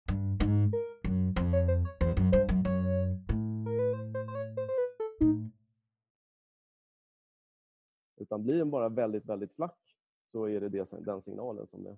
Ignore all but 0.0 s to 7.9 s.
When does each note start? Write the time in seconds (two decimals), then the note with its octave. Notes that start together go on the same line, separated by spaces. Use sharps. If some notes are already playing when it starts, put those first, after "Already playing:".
0.08 G2
0.40 G#2
0.73 A#4
1.04 F#2
1.36 F2 C5
1.53 C#5
1.68 C5
1.85 C#5
2.01 E2 C5
2.17 F#2
2.32 G2 C5
2.49 F#2
2.65 F#2 C#5
3.29 A2
3.66 A#4
3.79 B4
3.93 C5
4.14 C5
4.28 C5
4.35 C#5
4.57 C5
4.68 C5
4.78 B4
5.00 A4
5.21 A2 D#4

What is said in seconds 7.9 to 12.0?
Utan blir den bara väldigt, väldigt flack så är det, det den signalen som den